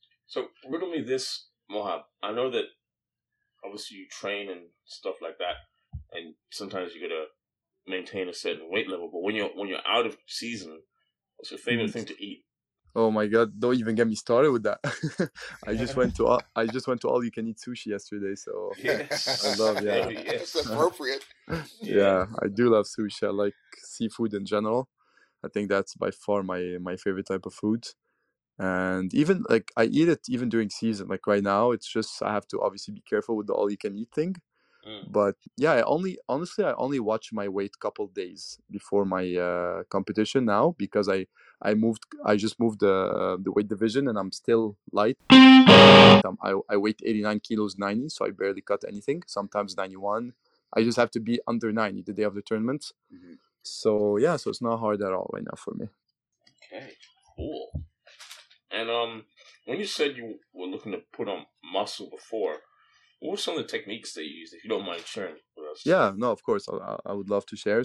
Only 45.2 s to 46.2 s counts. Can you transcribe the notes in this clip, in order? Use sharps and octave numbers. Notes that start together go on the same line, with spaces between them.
C4
G3 G#4 A#4 C#5